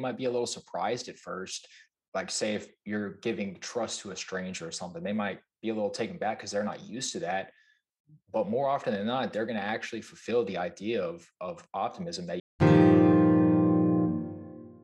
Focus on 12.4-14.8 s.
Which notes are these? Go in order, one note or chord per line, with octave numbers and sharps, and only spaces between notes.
G2 A#2 D#3 F3 G4